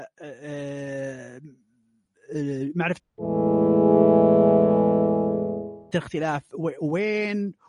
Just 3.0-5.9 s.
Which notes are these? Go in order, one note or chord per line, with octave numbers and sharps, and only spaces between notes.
E2 A2 E3 G#3 A3 G#4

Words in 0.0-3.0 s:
آه، آه، معرفة